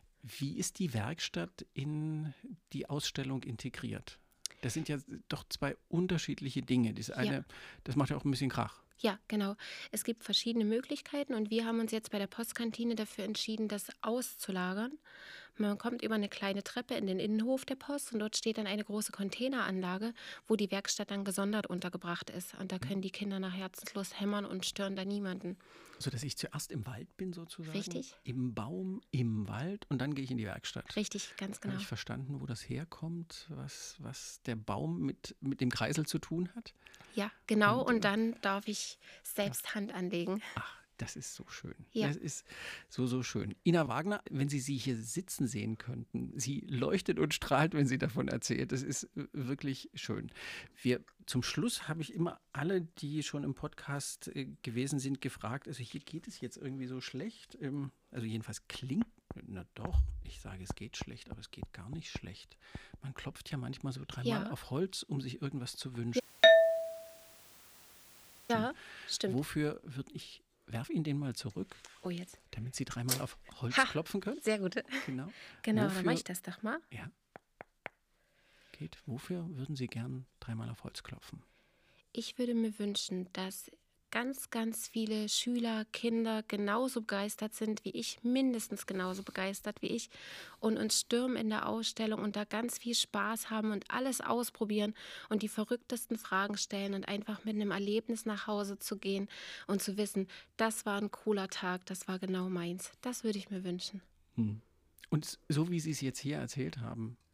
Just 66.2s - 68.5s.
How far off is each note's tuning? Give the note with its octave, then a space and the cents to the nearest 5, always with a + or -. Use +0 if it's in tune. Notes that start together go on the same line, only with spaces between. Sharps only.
E5 -10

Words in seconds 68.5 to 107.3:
Ja, stimmt. Wofür würde ich, werf ihn den mal zurück, Oh, jetzt. damit Sie dreimal auf Holz Ha, klopfen können? Sehr gut. Genau. Genau, Wofür, dann mache ich das doch mal. Ja. Geht. Wofür würden Sie gern dreimal auf Holz klopfen? Ich würde mir wünschen, dass ganz, ganz viele Schüler, Kinder genauso begeistert sind wie ich, mindestens genauso begeistert wie ich und uns stürmen in der Ausstellung und da ganz viel Spaß haben und alles ausprobieren und die verrücktesten Fragen stellen und einfach mit einem Erlebnis nach Hause zu gehen und zu wissen, das war ein cooler Tag, das war genau meins. Das würde ich mir wünschen. Und so wie Sie es jetzt hier erzählt haben,